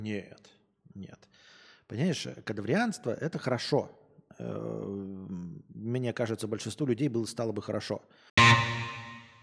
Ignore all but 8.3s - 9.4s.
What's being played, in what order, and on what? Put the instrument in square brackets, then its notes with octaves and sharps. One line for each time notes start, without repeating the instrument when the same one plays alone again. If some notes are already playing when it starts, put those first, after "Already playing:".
[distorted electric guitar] A#2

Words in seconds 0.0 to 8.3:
Нет, нет. Понимаешь, кадаврианство– это хорошо. Э, мне кажется, большинству людей было, стало бы хорошо.